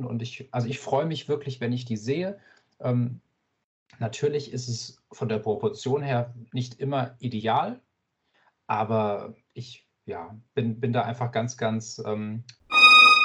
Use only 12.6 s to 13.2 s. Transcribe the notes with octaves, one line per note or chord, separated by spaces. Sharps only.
D#6